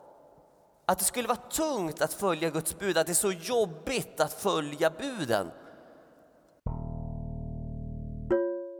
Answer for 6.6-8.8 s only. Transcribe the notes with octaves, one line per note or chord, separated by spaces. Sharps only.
D#1
F4 C#5